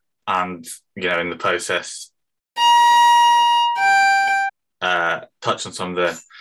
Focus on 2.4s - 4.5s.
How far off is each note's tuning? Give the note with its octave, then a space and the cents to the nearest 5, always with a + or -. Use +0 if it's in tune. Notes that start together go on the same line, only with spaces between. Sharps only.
A#5 +35
G5 +5